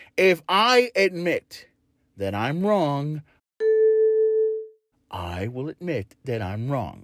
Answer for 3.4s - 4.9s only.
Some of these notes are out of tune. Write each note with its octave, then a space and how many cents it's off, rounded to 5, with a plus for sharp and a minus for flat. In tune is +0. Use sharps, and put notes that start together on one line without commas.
A4 -5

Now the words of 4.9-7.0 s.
I will admit that I'm wrong.